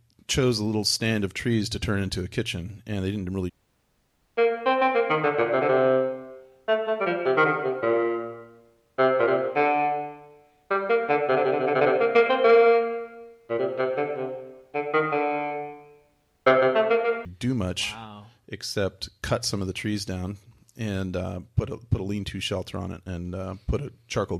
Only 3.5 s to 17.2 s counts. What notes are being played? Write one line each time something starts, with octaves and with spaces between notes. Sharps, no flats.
A#3
C4
C4
A#3
D#3
D3
A#2
C3
D3
C3
A3
A3
G3
F3
C3
D#3
D3
C3
A#2
C3
A#2
C3
D3
G3
A#3
D3
C3
D3
C3
D3
C3
D3
C3
D3
C3
A#3
A#3
C4
A#3
A#2
C3
C3
D3
C3
D3
D#3
D3
C3
C3
A3
A#3
A#3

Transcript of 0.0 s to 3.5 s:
chose a little stand of trees to turn into a kitchen, and they didn't really